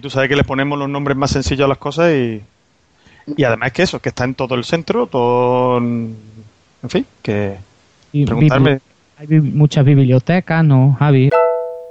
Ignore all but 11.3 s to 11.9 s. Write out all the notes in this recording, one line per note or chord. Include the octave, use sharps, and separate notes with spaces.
B4 E5 A5 E6